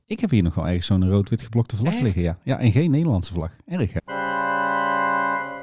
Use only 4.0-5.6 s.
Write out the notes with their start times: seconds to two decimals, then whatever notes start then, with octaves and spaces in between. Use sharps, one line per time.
4.08 C#3 G3 C5 B5 C6 F#6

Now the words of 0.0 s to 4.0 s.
Ik heb hier nog wel ergens zo'n rood-wit geblokte vlag Echt? liggen. Ja. ja, en geen Nederlandse vlag. Erg, hè?